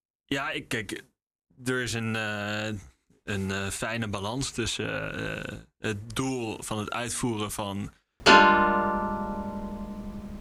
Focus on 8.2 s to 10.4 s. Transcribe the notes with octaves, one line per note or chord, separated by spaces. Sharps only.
G3 G#3 A#3 D4 F4 G4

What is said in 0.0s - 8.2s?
ja, ik, kijk, er is een, uh, een fijne balans tussen het doel van het uitvoeren van